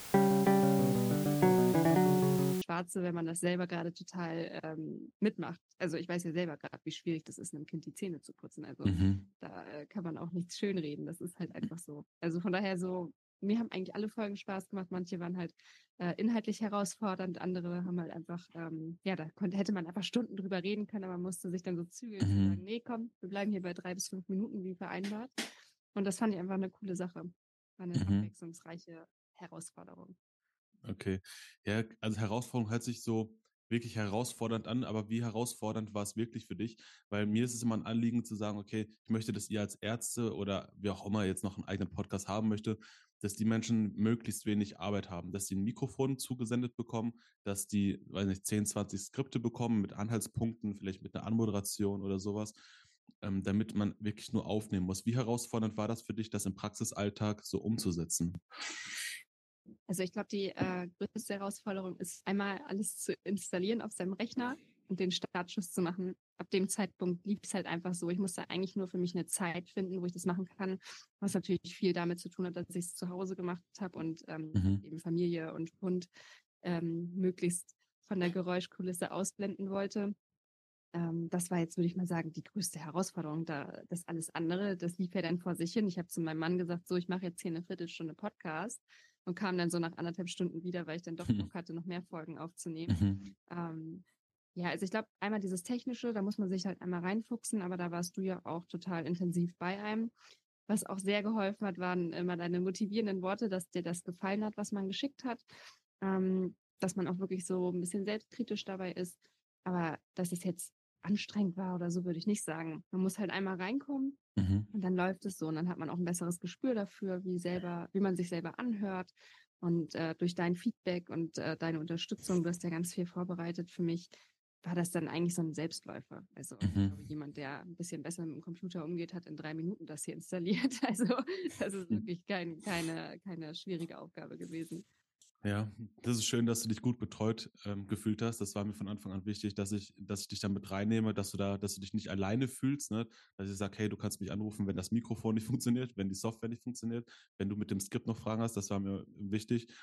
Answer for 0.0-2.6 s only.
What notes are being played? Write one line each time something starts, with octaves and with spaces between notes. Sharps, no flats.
C#3 G3
C#3
C#3 G3
C#3
B2
B2
D3
D3
B2 F#3
B2
D3 E3
E3
D3
F#3
C#3
C#3
C#3